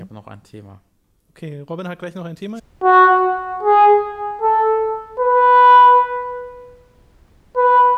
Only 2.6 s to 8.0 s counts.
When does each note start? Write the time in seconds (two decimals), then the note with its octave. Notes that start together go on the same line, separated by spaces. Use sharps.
2.83 F#4
3.63 G#4
4.42 A4
5.20 B4
7.56 B4